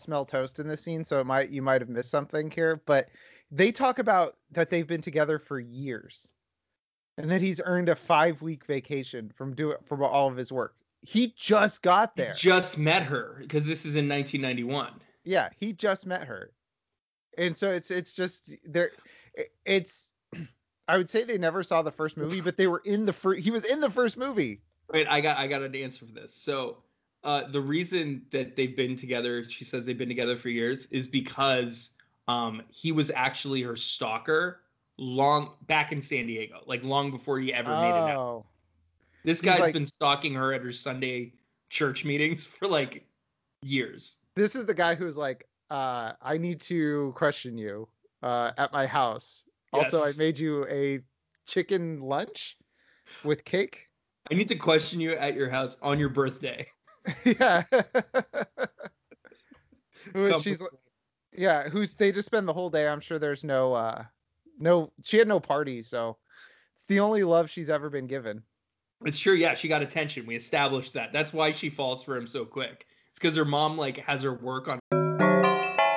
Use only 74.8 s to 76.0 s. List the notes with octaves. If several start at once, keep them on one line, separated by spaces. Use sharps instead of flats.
D#3 F#4
F#3 G4 C5 C#5 C#6
F#5 C6 D7 G7
E7
C#5 E5 G#5 A6